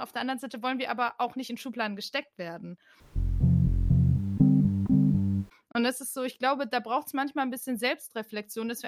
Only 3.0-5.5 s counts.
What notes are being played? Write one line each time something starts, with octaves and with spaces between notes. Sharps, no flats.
F1
E2 C3 F3
F1
E2 C3 F3
G2
D3 G3 C4
G2
D3 G3 C4
G2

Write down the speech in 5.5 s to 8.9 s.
Und das ist so, ich glaube, da braucht es manchmal ein bisschen Selbstreflexion, dass wir